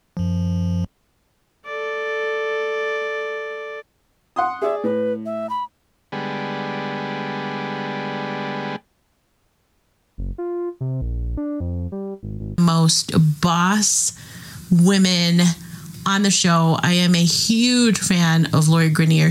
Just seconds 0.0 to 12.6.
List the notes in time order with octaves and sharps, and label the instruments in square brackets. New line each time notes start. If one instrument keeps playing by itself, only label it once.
[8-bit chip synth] F#2 F3
[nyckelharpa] A4 D5
[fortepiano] F#5 C6 D#6
[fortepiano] G#4 D5 [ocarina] E5
[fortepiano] A2 [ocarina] B4
[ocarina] E5
B5
[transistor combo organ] D3 G3 G#3 B3
[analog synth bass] F#1
F4
C3
A#1
D4
F2
G3
G#1
G#1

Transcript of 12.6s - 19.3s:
most boss women on the show. I am a huge fan of Lori Greiner.